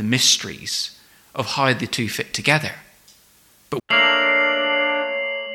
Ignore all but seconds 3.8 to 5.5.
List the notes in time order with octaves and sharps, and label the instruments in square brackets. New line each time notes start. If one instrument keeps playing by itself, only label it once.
[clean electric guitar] A3 A#3 [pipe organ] D4 [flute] C#5 [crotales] C7 F7 F#7